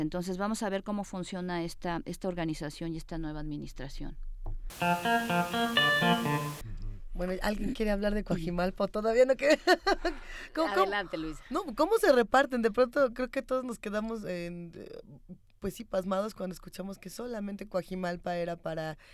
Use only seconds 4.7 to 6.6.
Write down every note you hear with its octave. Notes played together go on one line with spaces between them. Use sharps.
F3
A#3
F3
A#3
D3 D5
F3 A#3
D3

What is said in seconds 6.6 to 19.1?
Bueno, ¿alguien quiere hablar de Coajimalpa? Todavía no quiere. Adelante, Luisa. No, ¿cómo se reparten? De pronto creo que todos nos quedamos en, pues sí, pasmados cuando escuchamos que solamente Coajimalpa era para